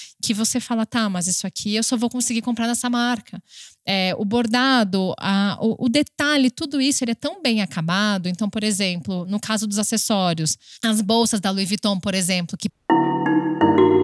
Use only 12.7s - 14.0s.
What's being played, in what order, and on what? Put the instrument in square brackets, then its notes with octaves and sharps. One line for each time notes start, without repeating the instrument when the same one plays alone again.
[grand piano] D3 F#3 B3 [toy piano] E4
[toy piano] D#4
[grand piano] G2 D#3 G3 A#3 D#4 [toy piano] E4
[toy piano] F#4